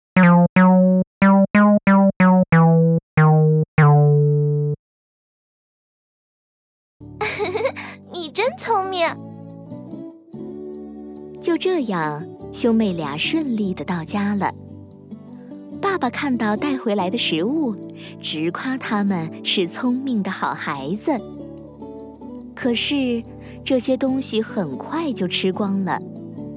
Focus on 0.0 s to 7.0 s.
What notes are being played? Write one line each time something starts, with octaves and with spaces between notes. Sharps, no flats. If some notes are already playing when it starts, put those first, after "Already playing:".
F#3
F3
F#3
G3
G#3
G3
F#3
E3
D#3
D#3
D3